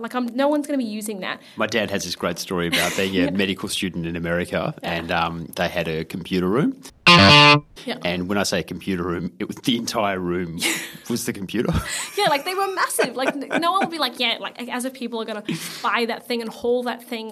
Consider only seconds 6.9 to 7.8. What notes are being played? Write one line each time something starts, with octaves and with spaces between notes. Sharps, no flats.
F3
G2
D3